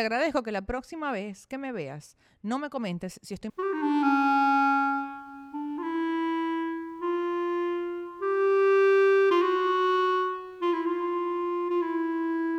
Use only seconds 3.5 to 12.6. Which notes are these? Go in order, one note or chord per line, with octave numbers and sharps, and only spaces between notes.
F#4
G4
D#4
D4
C#4
D4
F4
E4
F4
G4
F4
F#4
F4
E4
F4
F4
E4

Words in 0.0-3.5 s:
agradezco que la próxima vez que me veas no me comentes si estoy